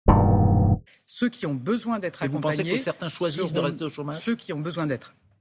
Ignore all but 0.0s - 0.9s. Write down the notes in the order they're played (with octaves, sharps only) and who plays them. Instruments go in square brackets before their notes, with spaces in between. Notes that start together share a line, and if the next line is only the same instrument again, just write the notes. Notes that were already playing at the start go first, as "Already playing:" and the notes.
[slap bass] E1 G2 A#2 D#3